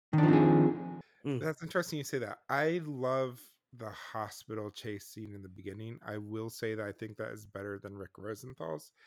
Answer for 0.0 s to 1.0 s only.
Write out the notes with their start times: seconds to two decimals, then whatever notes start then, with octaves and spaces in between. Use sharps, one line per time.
0.13 D#3
0.18 D4
0.23 F3
0.28 C4
0.33 G#4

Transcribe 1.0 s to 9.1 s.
Mm, that's interesting you say that. I love the hospital chase scene in the beginning. I will say that I think that is better than Rick Rosenthal's.